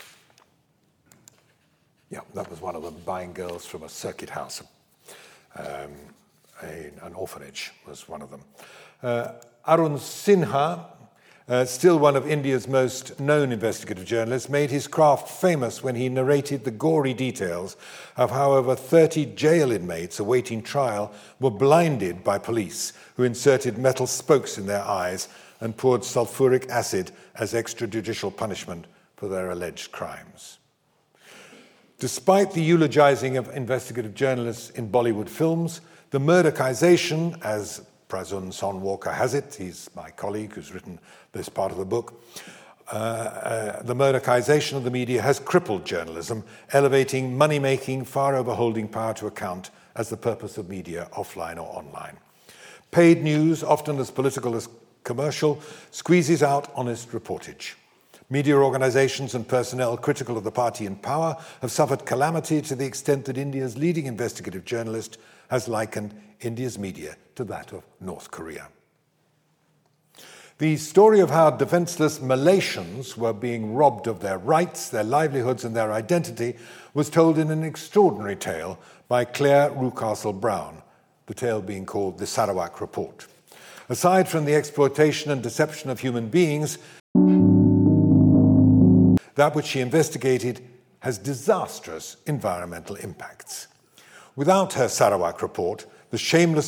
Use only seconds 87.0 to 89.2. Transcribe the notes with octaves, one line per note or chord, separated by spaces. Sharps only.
F#3 D4
G#1
F#3
D#3
G#1
G#1
G#1
F#3